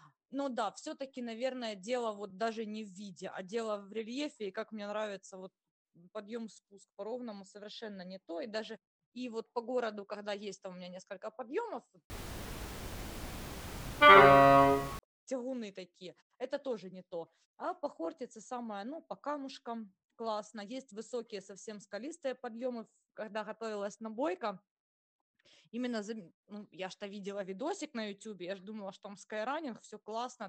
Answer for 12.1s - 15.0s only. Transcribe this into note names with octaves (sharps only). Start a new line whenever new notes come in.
D4
G3
C#3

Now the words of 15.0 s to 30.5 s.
тягуны такие, это тоже не то. А по Хортице самое, ну, по камушкам классно. Есть высокие, совсем скалистые подъемы. Когда готовилась на бойко, именно, за, ну, я что видела видосик на ютюбе, я же думала, что там скайранинг, все классно,